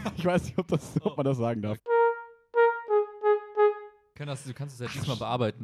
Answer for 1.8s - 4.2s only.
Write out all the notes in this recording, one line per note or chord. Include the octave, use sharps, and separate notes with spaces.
A#4
A#4
G#4
G#4
G#4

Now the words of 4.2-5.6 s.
kannst, du kannst es ja diesmal bearbeiten.